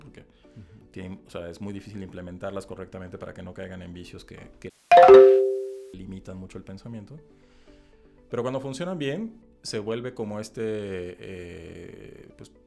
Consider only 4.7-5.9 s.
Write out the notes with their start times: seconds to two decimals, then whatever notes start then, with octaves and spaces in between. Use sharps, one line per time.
4.92 F5
4.97 C5
5.03 F#5
5.08 G4
5.14 C5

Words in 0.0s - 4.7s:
Porque o sea, es muy difícil implementarlas correctamente para que no caigan en vicios que, que